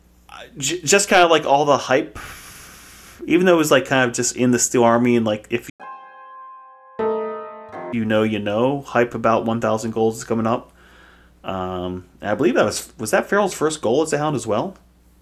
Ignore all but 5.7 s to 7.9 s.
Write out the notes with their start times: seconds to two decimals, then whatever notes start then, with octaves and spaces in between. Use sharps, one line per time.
5.80 C5 G5 G#5
6.99 A3 D#5 A#5
7.72 C3 D#3 F3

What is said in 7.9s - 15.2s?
you know you know hype about 1,000 goals is coming up. Um, I believe that was was that Farrell's first goal as a Hound as well.